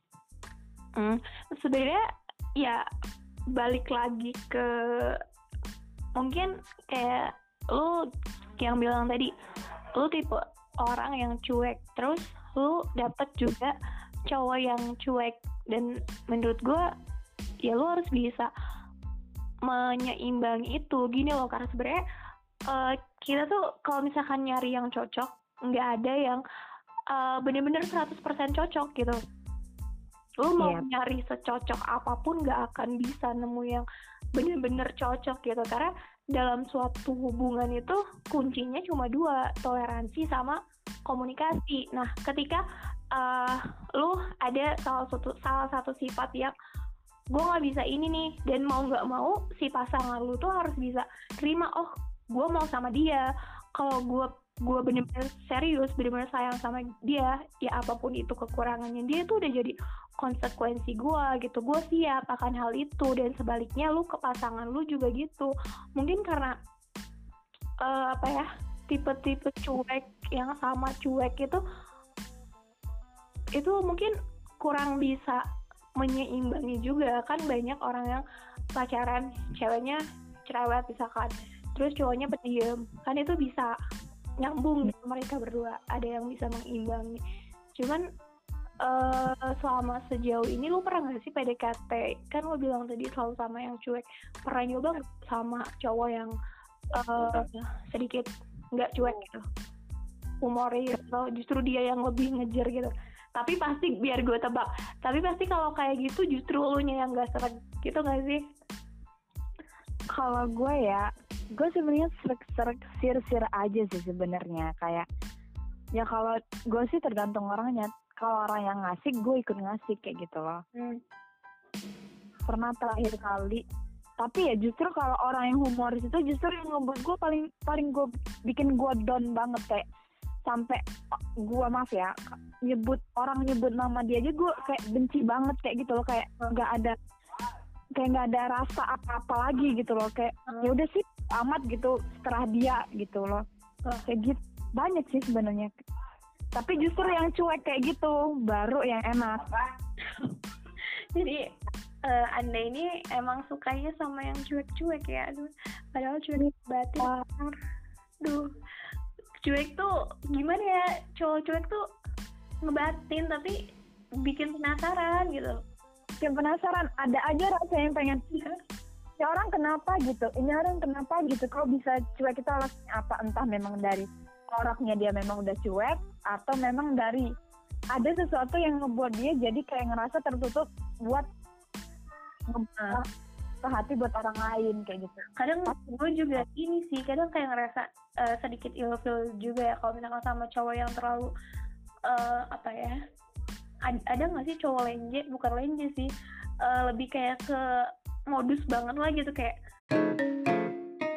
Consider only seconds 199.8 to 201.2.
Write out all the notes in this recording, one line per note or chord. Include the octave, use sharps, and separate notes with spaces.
C#3 F3 A3 D#4 D#5
C#4 C#5
C#3 F3 A3 F4 F5
D#4